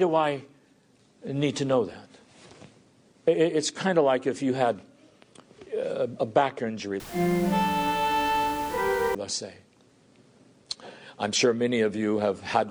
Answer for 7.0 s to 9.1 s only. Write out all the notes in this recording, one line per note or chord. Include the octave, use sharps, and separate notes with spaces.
F3 G3 F4
D4 A4
G4 A#4 B4